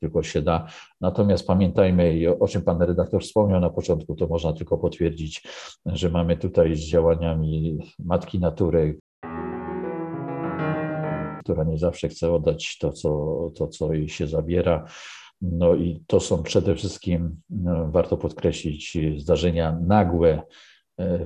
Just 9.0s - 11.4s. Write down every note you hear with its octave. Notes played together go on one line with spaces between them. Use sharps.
E2
F#3
E2
F#3
E3
E3
C#3
E3
F#2
D#3
D#3
D#3
E1